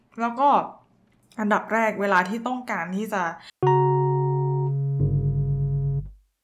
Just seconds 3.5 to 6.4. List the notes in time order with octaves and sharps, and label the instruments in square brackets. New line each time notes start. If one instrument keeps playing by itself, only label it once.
[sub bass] C#3 [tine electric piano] F#4 A#5
[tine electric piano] G1